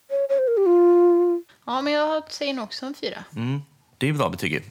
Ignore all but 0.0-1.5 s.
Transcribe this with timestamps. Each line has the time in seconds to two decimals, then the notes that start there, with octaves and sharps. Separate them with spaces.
0.11 C#5
0.29 C#5
0.39 C5
0.48 A#4
0.57 G4
0.66 F4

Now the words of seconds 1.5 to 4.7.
Ja, men jag säger nog också en fyra. Mm. Det är bra betyg.